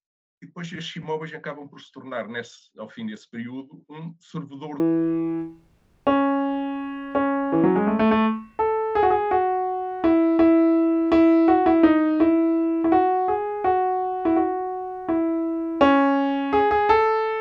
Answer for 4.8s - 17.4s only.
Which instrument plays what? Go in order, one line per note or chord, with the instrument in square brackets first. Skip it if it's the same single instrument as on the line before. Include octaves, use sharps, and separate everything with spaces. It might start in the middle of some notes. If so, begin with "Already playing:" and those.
Already playing: [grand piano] E3
C#4
C#4
E3
F#3
G#3
A3
A3
A3
A4
G#4
F#4
G#4
F#4
E4
E4
E4
F#4
E4
D#4
E4
E4
F#4
G#4
F#4
E4
F#4
E4
C#4
G#4
G#4
A4